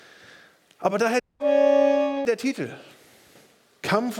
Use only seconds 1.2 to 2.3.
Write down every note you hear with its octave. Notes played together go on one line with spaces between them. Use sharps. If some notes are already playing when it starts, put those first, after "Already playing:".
C#4 C#5 D5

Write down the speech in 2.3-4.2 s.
der Titel. Kampf